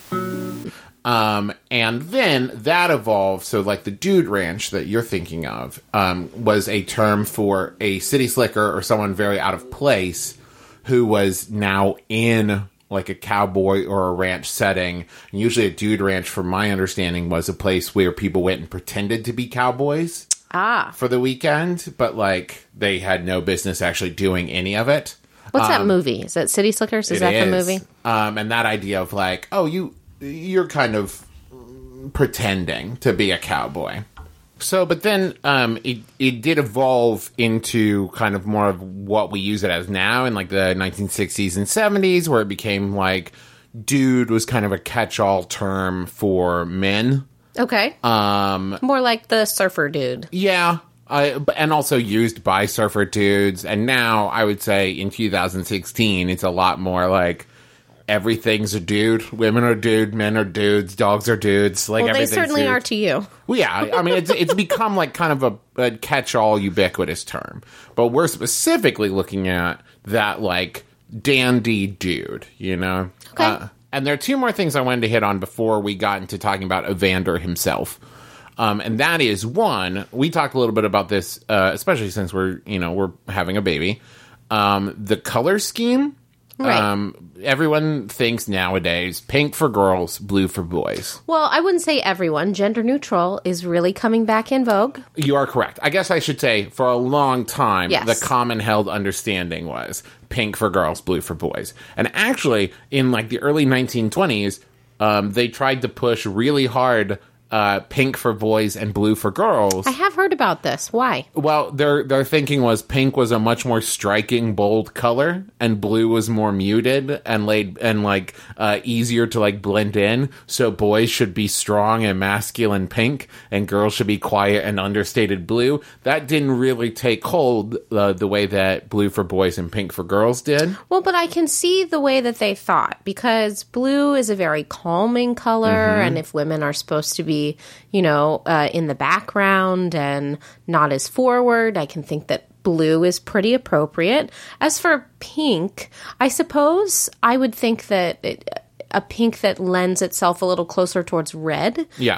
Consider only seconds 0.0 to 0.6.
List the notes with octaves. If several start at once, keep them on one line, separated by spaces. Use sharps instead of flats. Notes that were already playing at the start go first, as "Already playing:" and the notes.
A#2 F#3
D4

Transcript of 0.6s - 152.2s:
Um, and then that evolved. So, like the dude ranch that you're thinking of um, was a term for a city slicker or someone very out of place who was now in like a cowboy or a ranch setting. And usually, a dude ranch, from my understanding, was a place where people went and pretended to be cowboys Ah. for the weekend, but like they had no business actually doing any of it. What's that movie? Is that City Slickers? Is Um, that the movie? Um, and that idea of like, oh, you you're kind of pretending to be a cowboy. So, but then um, it it did evolve into kind of more of what we use it as now in like the 1960s and 70s, where it became like dude was kind of a catch-all term for men. Okay. Um, More like the surfer dude. Yeah. I, and also used by surfer dudes. And now I would say in 2016, it's a lot more like everything's a dude. Women are dude. Men are dudes. Dogs are dudes. Like Well, they certainly dude. are to you. Well, yeah. I mean, it's, it's become like kind of a, a catch all ubiquitous term. But we're specifically looking at that like dandy dude, you know? Okay. Uh, and there are two more things I wanted to hit on before we got into talking about Evander himself. Um, and that is one, we talked a little bit about this, uh, especially since we're, you know, we're having a baby. Um, the color scheme. Right. Um, everyone thinks nowadays pink for girls, blue for boys. Well, I wouldn't say everyone. Gender neutral is really coming back in vogue. You are correct. I guess I should say for a long time, Yes. the common held understanding was pink for girls, blue for boys. And actually, in like the early 1920s, um, they tried to push really hard uh, pink for boys and blue for girls. I have heard about this. Why? Well, their their thinking was pink was a much more striking, bold color, and blue was more muted and laid and like uh, easier to like blend in. So boys should be strong and masculine pink, and girls should be quiet and understated blue. That didn't really take hold uh, the way that blue for boys and pink for girls did. Well, but I can see the way that they thought because blue is a very calming color, and if women are supposed to be, you know, uh, in the background and not as forward, I can think that blue is pretty appropriate. As for pink, I suppose I would think that. It, a pink that lends itself a little closer towards red. Yeah.